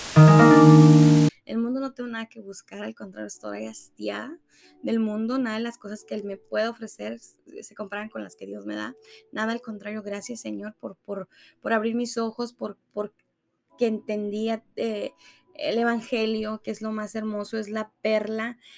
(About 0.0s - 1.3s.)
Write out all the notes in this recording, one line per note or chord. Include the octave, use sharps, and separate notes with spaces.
D#3
G#3
A#3
D4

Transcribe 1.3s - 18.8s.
El mundo no tengo nada que buscar, al contrario, estoy hastiada del mundo, nada de las cosas que Él me puede ofrecer se comparan con las que Dios me da. Nada al contrario, gracias, Señor, por, por, por abrir mis ojos, por, por que entendía eh, el Evangelio, que es lo más hermoso, es la perla